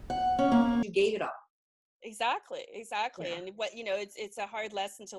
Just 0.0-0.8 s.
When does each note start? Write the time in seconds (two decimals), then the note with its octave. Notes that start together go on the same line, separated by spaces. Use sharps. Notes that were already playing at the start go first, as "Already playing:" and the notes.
0.10 F#5
0.39 C#4
0.52 A#3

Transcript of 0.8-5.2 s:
you gave it all exactly exactly yeah. and what you know it's it's a hard lesson to